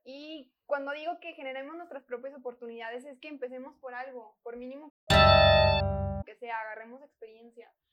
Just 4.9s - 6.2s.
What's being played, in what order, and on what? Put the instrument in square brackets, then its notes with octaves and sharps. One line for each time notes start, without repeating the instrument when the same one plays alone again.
[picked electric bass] G1 C#2 F#2 [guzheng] G3 E5 [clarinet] D#5 [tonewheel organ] A5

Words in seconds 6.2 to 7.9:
que sea, agarremos experiencia.